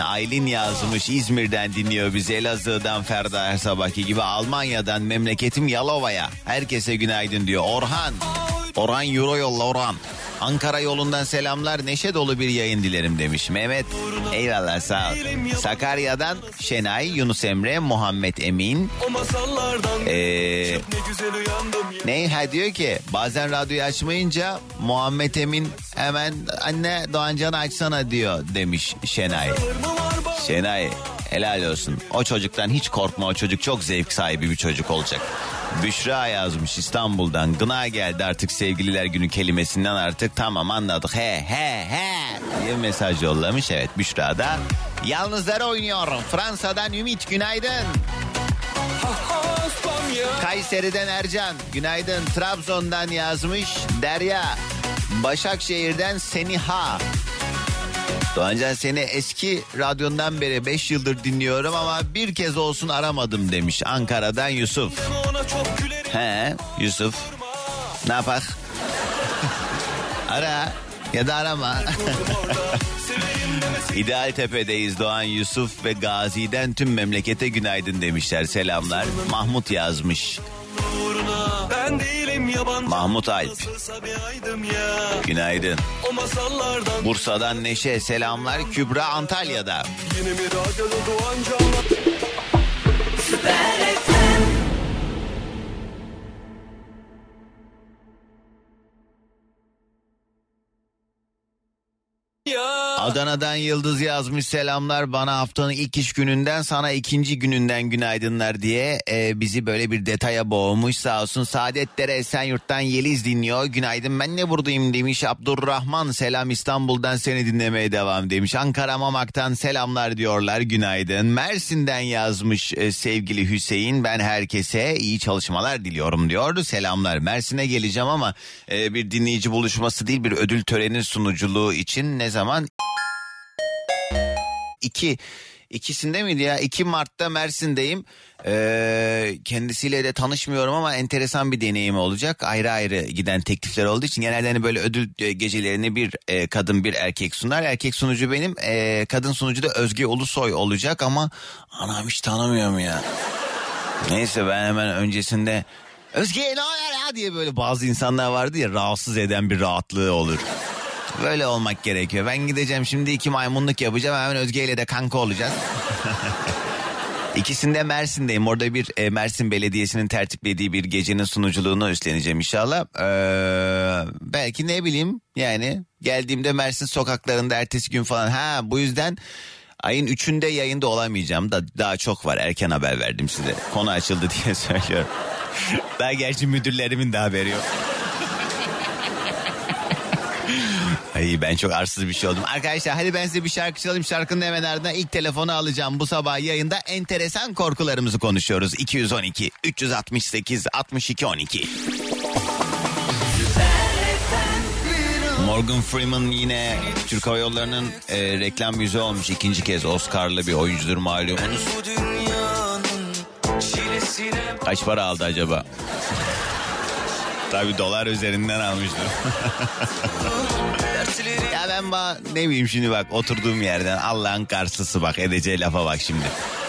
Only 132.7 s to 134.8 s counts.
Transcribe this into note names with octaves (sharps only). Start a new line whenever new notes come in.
G#5 C6
F6 G#6 A6
D#5
C#5 F5 F#5
C#2 D#5
G#5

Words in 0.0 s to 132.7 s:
Aylin yazmış İzmir'den dinliyor bizi Elazığ'dan Ferda her sabahki gibi Almanya'dan memleketim Yalova'ya. Herkese günaydın diyor Orhan. Orhan Euro yolla Orhan. Ankara yolundan selamlar neşe dolu bir yayın dilerim demiş Mehmet. Eyvallah sağ ol. Sakarya'dan Şenay, Yunus Emre, Muhammed Emin. Ee, ne ha diyor ki bazen radyoyu açmayınca Muhammed Emin hemen anne Doğancan'ı açsana diyor demiş Şenay. Şenay helal olsun. O çocuktan hiç korkma o çocuk çok zevk sahibi bir çocuk olacak. Büşra yazmış İstanbul'dan. Gına geldi artık sevgililer günü kelimesinden artık tamam anladık he he he diye mesaj yollamış. Evet Büşra da yalnızlara oynuyor. Fransa'dan Ümit günaydın. Kayseri'den Ercan günaydın. Trabzon'dan yazmış Derya. Başakşehir'den Seniha. Doğancan seni eski radyondan beri 5 yıldır dinliyorum ama bir kez olsun aramadım demiş Ankara'dan Yusuf. He Yusuf ne yapak? Ara ya da arama. İdeal Tepe'deyiz Doğan Yusuf ve Gazi'den tüm memlekete günaydın demişler selamlar. Mahmut yazmış. Uğruna. Ben değilim yabancı. Mahmut Alp. Ya. Günaydın. O masallardan Bursa'dan Neşe selamlar. Kübra Antalya'da. yine mi radyoda doğan canlı? Ya. Adana'dan Yıldız yazmış selamlar bana haftanın ilk iş gününden sana ikinci gününden günaydınlar diye e, bizi böyle bir detaya boğmuş. Sağ olsun Saadetlere Esenyurt'tan Yeliz dinliyor. Günaydın ben ne buradayım? demiş. Abdurrahman selam İstanbul'dan seni dinlemeye devam demiş. Ankara Mamak'tan selamlar diyorlar günaydın. Mersin'den yazmış e, sevgili Hüseyin. Ben herkese iyi çalışmalar diliyorum diyor selamlar Mersin'e geleceğim ama e, bir dinleyici buluşması değil bir ödül töreni sunuculuğu için ne zaman?